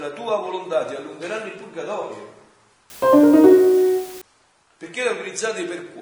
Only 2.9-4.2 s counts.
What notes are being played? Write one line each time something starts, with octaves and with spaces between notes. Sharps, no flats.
C5
D4
A#4
D#4
F#4